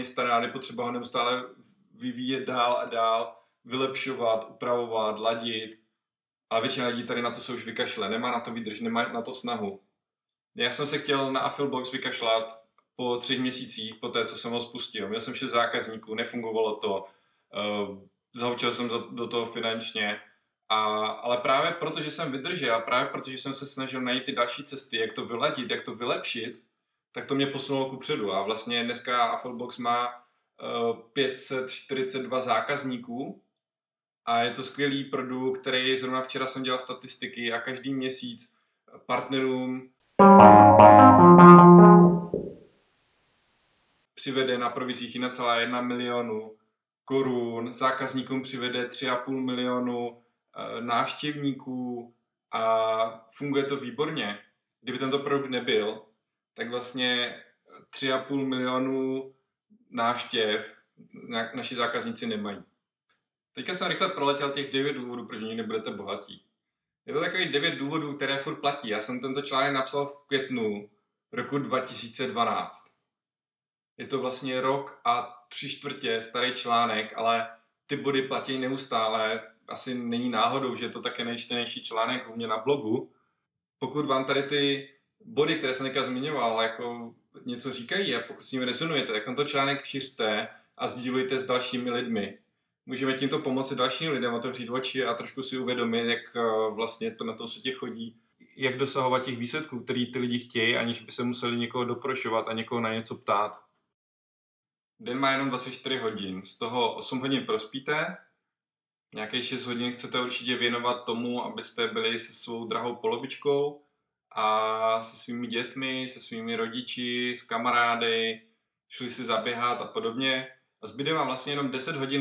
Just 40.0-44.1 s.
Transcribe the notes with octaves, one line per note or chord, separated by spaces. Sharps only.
G3 C#5
G#2
C#4
G#2
C4
F3
F3
F3
G#3